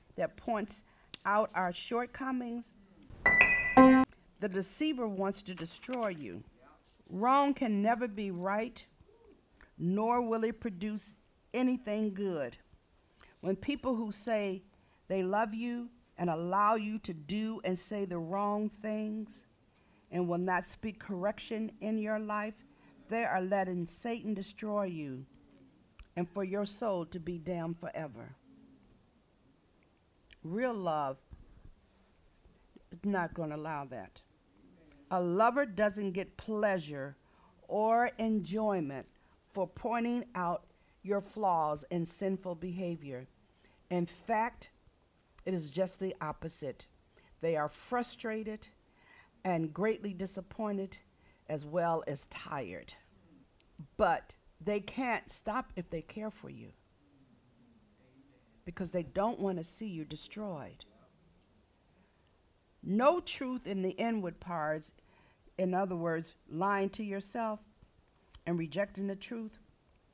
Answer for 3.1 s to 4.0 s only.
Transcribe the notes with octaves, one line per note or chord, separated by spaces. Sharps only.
B6
D#7
C4